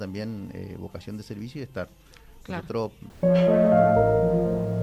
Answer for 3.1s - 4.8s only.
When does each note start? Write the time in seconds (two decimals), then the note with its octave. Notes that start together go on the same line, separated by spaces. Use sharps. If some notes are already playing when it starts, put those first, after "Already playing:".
3.22 F3 C#5
3.47 A3 D#5
3.65 D#5
3.72 A2 F5
3.96 A1 A#4
4.21 F3
4.46 A2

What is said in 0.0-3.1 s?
también vocación de servicio y estar. Nosotros,